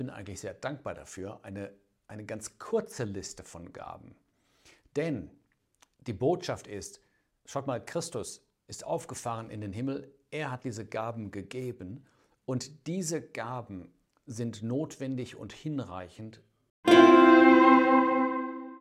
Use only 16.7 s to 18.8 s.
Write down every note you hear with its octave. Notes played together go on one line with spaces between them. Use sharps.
C4 E4 F4 C5